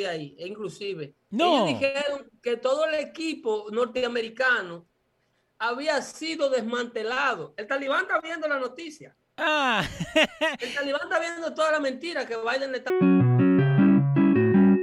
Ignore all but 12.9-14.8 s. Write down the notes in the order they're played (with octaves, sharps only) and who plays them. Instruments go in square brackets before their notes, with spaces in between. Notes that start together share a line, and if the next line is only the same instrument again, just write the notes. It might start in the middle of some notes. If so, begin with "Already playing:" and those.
Already playing: [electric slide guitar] F#4
F#3 C#4
B2
F#3 C#4
C#3 G4
G3 C#4 E4
C#3
G3 C#4 E4
A2 F#4
G3 C#4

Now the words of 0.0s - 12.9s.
de ahí, inclusive. No. Ellos dijeron que todo el equipo norteamericano había sido desmantelado. El talibán está viendo la noticia. Ah. el talibán está viendo toda la mentira que Biden le está